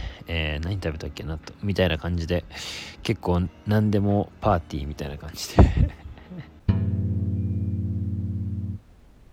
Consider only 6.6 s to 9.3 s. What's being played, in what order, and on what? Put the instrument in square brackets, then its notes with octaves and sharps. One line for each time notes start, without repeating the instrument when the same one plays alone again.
[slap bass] F#2 A2 C3 E3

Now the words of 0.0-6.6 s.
えー、何食べたっけなとみたいな感じで結構何でもパーティーみたいな感じで